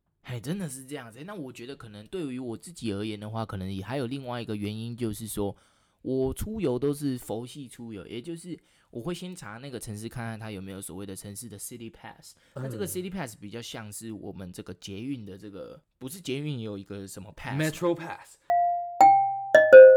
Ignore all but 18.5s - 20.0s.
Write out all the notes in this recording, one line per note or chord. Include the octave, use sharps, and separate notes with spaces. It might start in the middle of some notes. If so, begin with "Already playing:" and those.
Already playing: F5
G5
D#5
C5